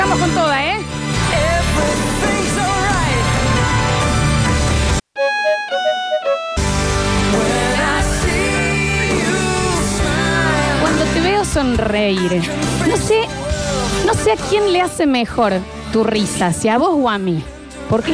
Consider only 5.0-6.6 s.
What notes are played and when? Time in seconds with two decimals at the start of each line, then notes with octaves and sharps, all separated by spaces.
5.17 C#5 G#5
5.44 D#5
5.70 C#5 F#5
5.84 D#5
6.10 D#5
6.24 C#5 E5